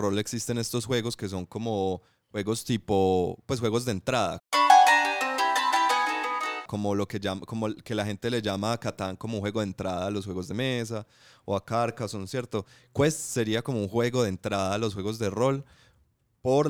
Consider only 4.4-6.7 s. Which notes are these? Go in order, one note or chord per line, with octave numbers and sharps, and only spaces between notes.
D4 B5 C#6
G4 F#5 G#5
D4 G#5 A#5
G4
C4
E4 G4
C4 A5 B5
E4 G4 G5 A5
B3 F#5 G#5
D#4 F#4 A4
B3
D#4 F#4 A4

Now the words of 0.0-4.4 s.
rol existen estos juegos que son como juegos tipo, pues juegos de entrada,